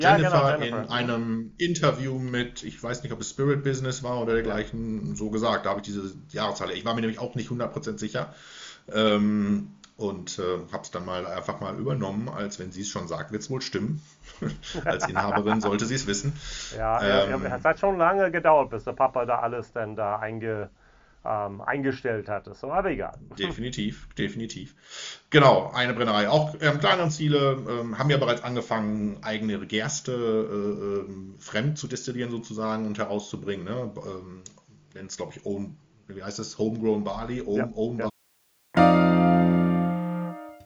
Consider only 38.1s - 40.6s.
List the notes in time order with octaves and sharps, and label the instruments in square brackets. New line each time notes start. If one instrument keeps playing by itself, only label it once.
[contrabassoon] F2 [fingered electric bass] F3 [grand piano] D#4 D5 [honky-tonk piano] F5